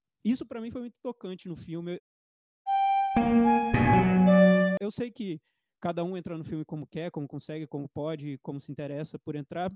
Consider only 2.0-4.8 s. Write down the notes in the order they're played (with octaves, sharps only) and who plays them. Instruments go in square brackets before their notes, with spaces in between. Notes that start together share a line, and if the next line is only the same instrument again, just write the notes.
[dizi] G5
[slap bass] A#3
[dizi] G#5
[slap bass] G2 B2
F#3
[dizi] D5